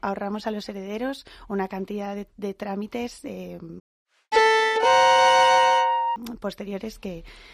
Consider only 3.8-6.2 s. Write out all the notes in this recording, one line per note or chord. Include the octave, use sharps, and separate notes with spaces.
A4 B6
C5 F#5 A#5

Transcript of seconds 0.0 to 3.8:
Ahorramos a los herederos una cantidad de, trámites eh,